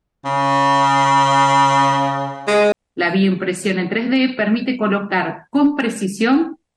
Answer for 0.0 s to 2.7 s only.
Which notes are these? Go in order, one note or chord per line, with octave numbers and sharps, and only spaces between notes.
C#3
G#3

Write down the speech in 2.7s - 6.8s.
La bioimpresión en 3D permite colocar con precisión